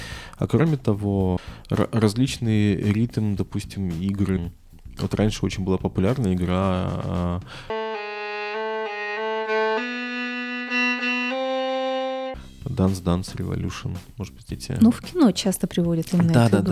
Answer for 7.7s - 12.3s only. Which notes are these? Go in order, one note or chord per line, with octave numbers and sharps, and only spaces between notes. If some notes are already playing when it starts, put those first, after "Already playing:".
Already playing: A3
G#3
A3
G#3
A3
A3
B3
B3
B3
C4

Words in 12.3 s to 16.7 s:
Dance Dance Revolution. Может быть, эти... Ну, в кино часто приводят именно да, эту да, игру.